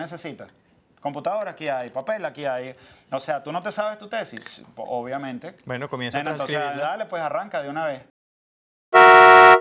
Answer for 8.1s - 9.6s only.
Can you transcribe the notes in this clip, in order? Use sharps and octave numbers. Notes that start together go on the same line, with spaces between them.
F#4 A#4 E5